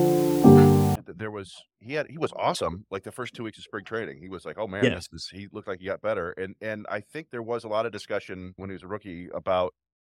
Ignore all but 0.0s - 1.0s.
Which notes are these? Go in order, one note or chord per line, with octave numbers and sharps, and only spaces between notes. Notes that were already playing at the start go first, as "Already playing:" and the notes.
Already playing: D3 F3
G2 D3 A#3 G4